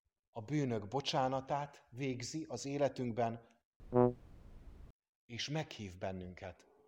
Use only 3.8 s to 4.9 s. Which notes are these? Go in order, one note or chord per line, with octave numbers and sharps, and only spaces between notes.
B2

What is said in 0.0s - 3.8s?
a bűnök bocsánatát végzi az életünkben,